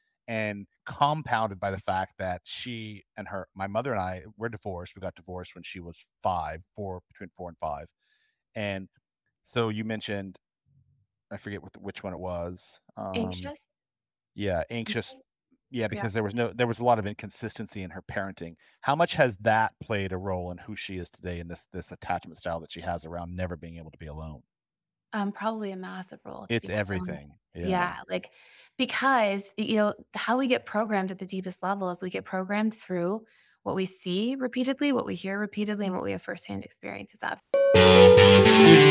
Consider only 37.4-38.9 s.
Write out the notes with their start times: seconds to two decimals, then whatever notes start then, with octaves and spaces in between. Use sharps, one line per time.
37.54 C#5
37.74 F#2 A4
37.95 B4
38.17 G2 A4
38.38 G4
38.45 A2
38.60 G4
38.65 E3
38.74 D3